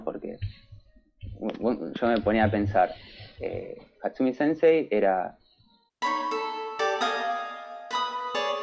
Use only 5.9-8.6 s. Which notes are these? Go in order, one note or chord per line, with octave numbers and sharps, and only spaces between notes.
D#4 C#5 B5
A4
G4 A4 D5 D6
D#5 F5 G#5 D#6
B4 B5 D#6
G#4 C#5 D5